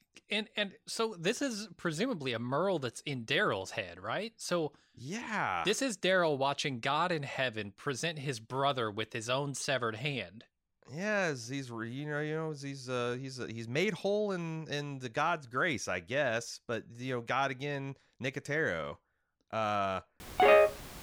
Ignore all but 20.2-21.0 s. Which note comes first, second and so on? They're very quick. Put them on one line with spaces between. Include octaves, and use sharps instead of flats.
F#5 G#4 C#5 D#5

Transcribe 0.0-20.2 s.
and and so this is presumably a Merle that's in Daryl's head, right? So yeah, this is Daryl watching God in heaven present his brother with his own severed hand. yes, he's you know you know he's uh he's uh, he's made whole in in the God's grace, I guess. But you know, God again, Nicotero, uh.